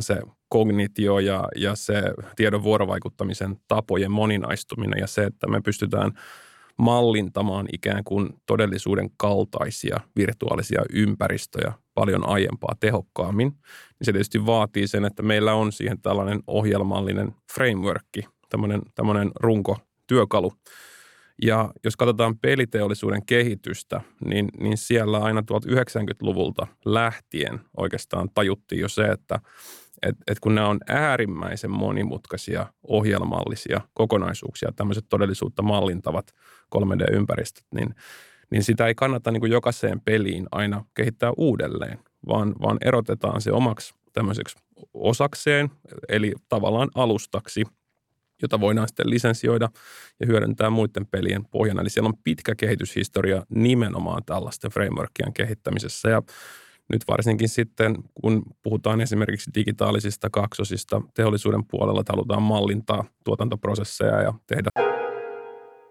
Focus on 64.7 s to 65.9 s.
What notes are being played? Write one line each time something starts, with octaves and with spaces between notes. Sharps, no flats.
G#4 A#4 B4 F5 G5 G#5